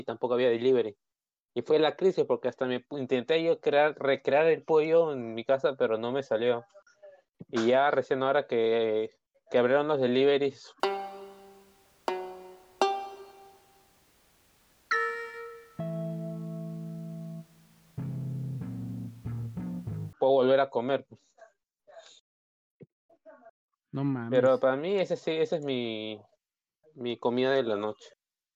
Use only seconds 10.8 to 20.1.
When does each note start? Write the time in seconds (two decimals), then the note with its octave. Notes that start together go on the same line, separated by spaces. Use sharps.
10.83 G3
12.08 F#3
12.81 G4
14.91 A#4 E6 A6 A#6
15.79 E3 A3 E5
17.98 C3 E3 G#3
18.61 A#2 F#3 C4
19.25 D2 A#2
19.57 F3 B3 C#4 D4
19.87 G#2 D#3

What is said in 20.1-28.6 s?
puedo volver a comer. pues. No mames. Pero para mí ese sí, ese es mi, mi comida de la noche.